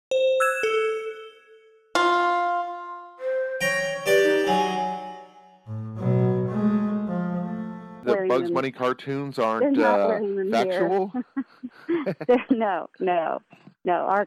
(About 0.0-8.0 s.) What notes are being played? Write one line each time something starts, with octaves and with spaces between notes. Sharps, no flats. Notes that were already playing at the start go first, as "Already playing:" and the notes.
C5
E6 F#6 G#6 E7
A4
F4
C5
C#5 G5 A#5
G4 B4 D5 A5
D#4
F#3 G#5
A2
B2 F#3
G#3 A3
F3
A3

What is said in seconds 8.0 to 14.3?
that Bugs Bunny cartoons aren't uh, factual? no, no, no. Our